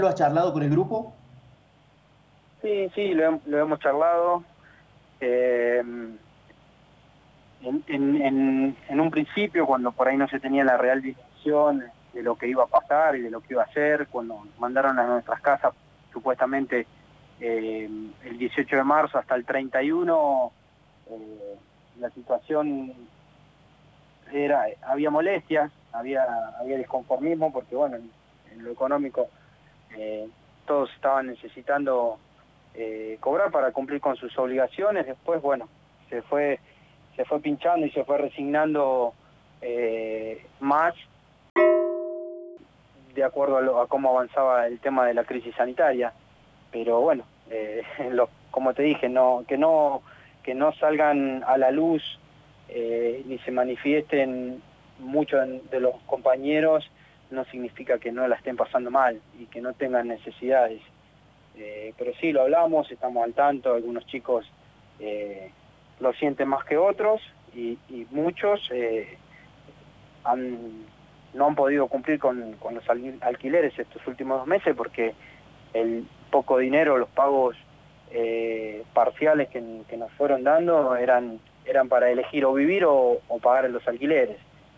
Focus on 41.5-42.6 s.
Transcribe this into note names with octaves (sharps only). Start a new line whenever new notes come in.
F4 G4 A#4 D#5 E5 B5